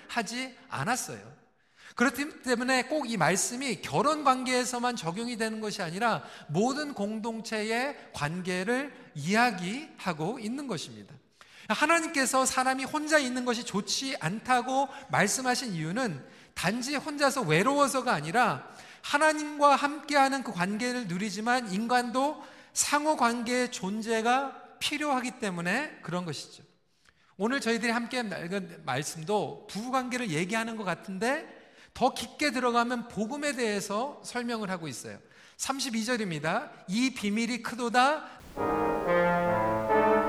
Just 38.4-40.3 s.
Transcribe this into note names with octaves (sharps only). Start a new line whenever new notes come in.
A1 G#2 G3 C#4 G#4 A#4
F3
A2
G#3 A3 D4 D#4 A4